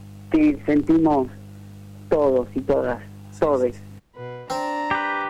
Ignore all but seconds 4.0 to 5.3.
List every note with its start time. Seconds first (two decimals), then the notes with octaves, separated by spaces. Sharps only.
4.16 B2 B4
4.50 C4 D4 A#5
4.91 G4 B4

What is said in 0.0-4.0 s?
que sentimos todos y todas, todos.